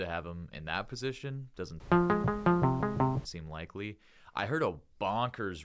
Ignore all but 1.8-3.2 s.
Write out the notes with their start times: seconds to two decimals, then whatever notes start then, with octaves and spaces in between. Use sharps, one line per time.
1.92 F3
2.10 G#3
2.28 G#3
2.46 F3
2.63 C3
2.83 G#3
3.00 C3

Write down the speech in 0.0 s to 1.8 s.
to have him in that position. Doesn't